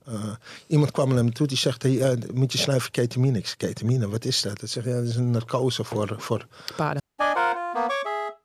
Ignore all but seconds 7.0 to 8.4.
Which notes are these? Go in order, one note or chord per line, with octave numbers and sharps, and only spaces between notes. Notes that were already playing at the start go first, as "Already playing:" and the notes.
D4 D5 D#5 G#5
F4 A#4 C5 F#5
F4
A#3 B3
C#5 C#6 D6
G#4 E5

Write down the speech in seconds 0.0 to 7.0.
eh, iemand kwam naar me toe die zegt, hey, eh, moet je snuiven ketamine? Ik zeg, ketamine, wat is dat? Ik zeg, ja, dat is een narcose voor, voor, Paarden.